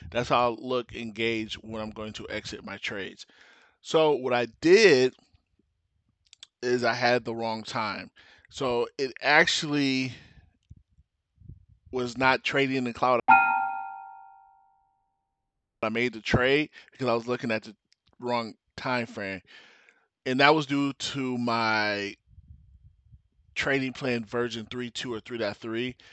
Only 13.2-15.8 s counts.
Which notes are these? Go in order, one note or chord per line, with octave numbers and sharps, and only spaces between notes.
G5 A5 A#5 F6 D#7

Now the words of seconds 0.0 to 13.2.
That's how I look engaged when I'm going to exit my trades. So what I did is I had the wrong time. So it actually was not trading in the cloud.